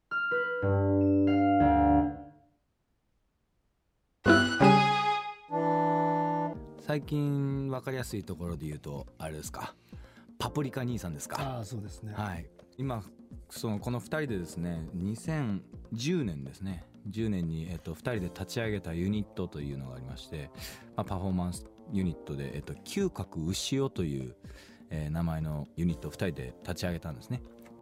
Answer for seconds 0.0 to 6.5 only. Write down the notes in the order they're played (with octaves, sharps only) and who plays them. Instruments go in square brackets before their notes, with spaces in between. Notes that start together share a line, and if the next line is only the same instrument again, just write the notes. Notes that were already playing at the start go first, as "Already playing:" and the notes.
[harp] F6
B4
G2
E7
F5
D2
[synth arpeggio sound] G2 B3 E4 [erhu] F#6
[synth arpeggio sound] C#3 G3 D#7 [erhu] G#4
[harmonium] E3 D4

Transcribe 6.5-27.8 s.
最近分かりやすいところで言うとあれですか。パプリカ兄さんですか。ああそうですね。はい、今 そのこの2人でですね2010年ですね10年に、えっと、2人で立ち上げたユニットというのがありまして、まあ、パフォーマンスユニットで、えっと、嗅覚牛尾という、えー名前のユニットを2人で立ち上げたんですね。